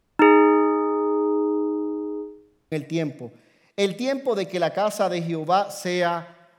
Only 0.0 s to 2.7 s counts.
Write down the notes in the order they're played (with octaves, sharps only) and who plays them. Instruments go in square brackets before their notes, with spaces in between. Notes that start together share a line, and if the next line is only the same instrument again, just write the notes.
[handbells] D#4 G#4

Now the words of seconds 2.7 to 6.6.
el tiempo, el tiempo de que la casa de Jehová sea